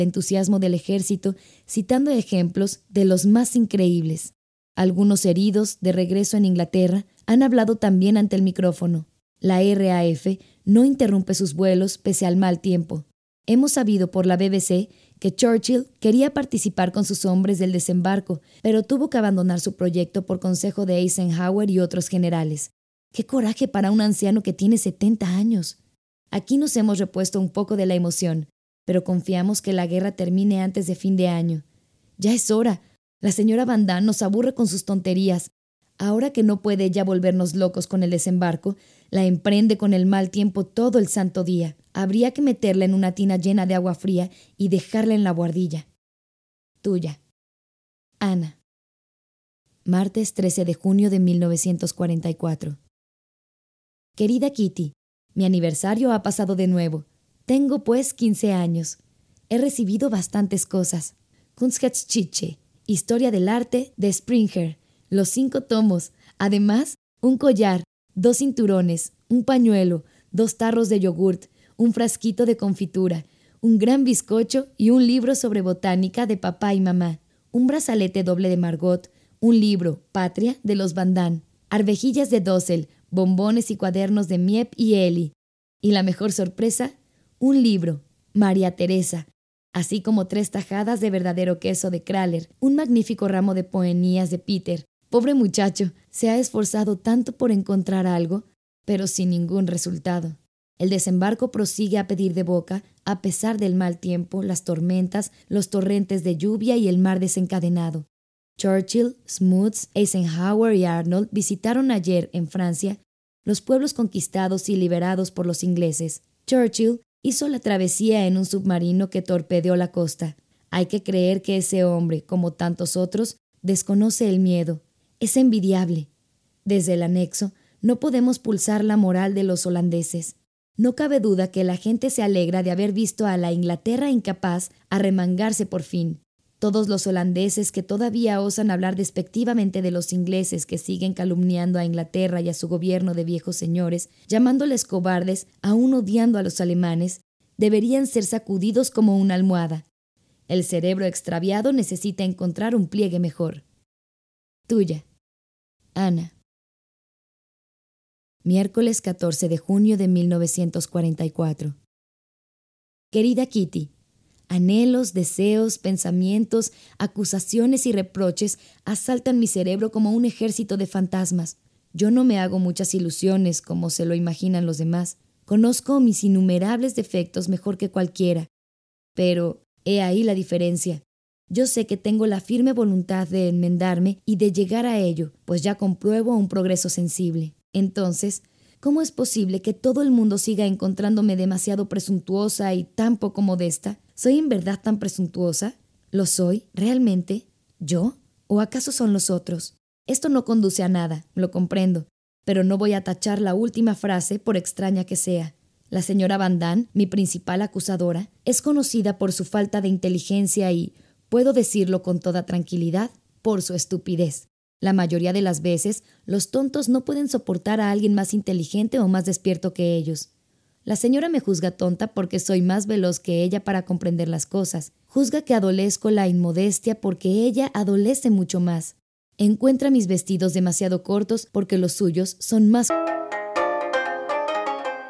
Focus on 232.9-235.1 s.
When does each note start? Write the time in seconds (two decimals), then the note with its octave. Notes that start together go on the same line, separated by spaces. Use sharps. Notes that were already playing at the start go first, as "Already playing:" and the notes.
Already playing: G#3 E4 E5
233.07 C#3
233.32 G#3
233.56 F3 D4 D5
233.81 F3
233.93 C4 C5
234.05 C#3
234.29 G#3 D4 D5
234.48 D#4 D#5
234.55 G#3
234.66 C#4 C#5
234.79 C#3
234.85 C4 C5